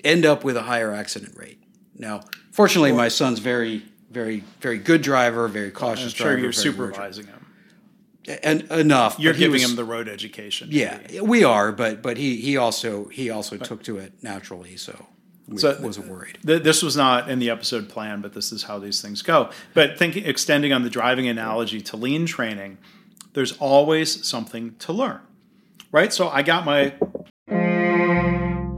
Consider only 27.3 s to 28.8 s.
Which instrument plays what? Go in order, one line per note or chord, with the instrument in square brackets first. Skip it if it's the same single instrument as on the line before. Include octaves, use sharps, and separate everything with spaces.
[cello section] F3 [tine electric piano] G#3 F4
[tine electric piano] C2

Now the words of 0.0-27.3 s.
End up with a higher accident rate. Now, fortunately, my son's very very very good driver, very cautious I'm sure driver. you're very good driver. supervising him. and enough. You're giving was- him the road education. Yeah, maybe. we are, but but he he also he also took to it naturally, so we So- wasn't worried. Th- This was not in the episode plan, but this is how these things go. But thinking, extending on the driving analogy to lean training, there's always something to learn, right? So I got my